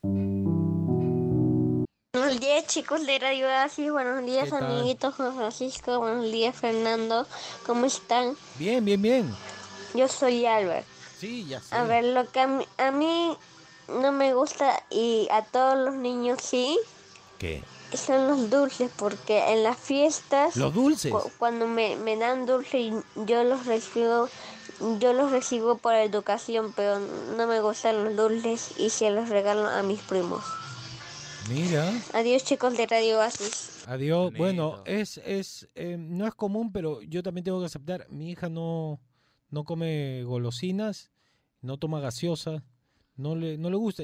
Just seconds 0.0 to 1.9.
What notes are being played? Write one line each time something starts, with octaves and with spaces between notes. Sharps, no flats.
G2
E3
B2
B1